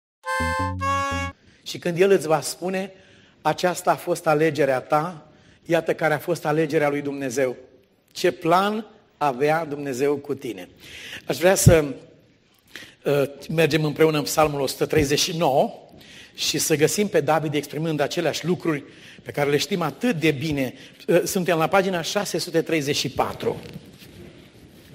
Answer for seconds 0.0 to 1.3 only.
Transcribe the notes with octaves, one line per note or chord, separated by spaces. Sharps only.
C5 A5
E2
F#2
C#4 C#5
F2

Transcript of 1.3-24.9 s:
și când El îți va spune, aceasta a fost alegerea ta, iată care a fost alegerea lui Dumnezeu. Ce plan avea Dumnezeu cu tine. Aș vrea să uh, mergem împreună în Psalmul 139 și să găsim pe David exprimând aceleași lucruri pe care le știm atât de bine. Uh, suntem la pagina 634.